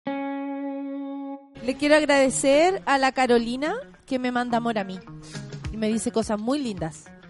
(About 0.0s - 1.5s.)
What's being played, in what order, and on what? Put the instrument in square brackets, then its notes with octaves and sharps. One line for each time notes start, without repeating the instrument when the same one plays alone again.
[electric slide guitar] C#4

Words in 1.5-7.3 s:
Le quiero agradecer a la Carolina que me manda amor a mí. Y me dice cosas muy lindas.